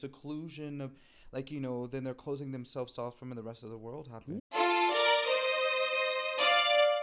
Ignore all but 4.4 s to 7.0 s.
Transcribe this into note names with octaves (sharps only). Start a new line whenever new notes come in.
F4 A4
A#4 D5
C5 D#5
D5 F5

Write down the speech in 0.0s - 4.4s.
seclusion of like you know then they're closing themselves off from the rest of the world happen